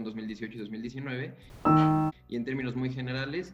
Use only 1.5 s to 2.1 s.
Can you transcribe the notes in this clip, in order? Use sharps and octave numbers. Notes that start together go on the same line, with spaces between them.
D#3 E6